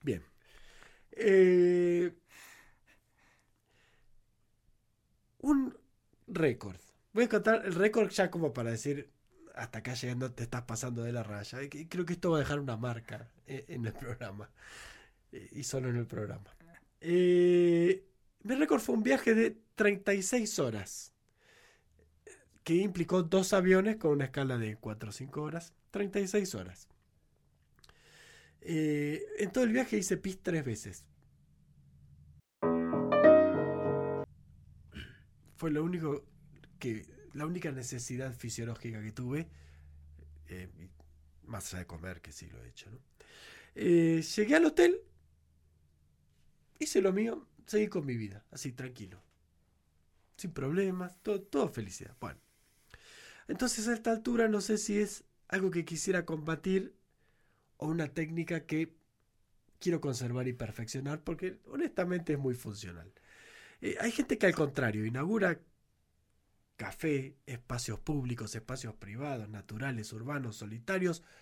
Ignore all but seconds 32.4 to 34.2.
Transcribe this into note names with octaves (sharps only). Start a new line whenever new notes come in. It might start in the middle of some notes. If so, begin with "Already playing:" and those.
E2
E1
D5
F#2 D#4 D#5
F#1
F#1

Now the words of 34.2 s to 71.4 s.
Fue lo único que. La única necesidad fisiológica que tuve. eh, más allá de comer, que sí lo he hecho, ¿no? Eh, llegué al hotel. Hice lo mío. Seguí con mi vida. Así, tranquilo. Sin problemas. Todo, todo felicidad. Bueno. Entonces a esta altura no sé si es algo que quisiera combatir o una técnica que quiero conservar y perfeccionar porque honestamente es muy funcional. Eh, hay gente que al contrario inaugura café, espacios públicos, espacios privados, naturales, urbanos, solitarios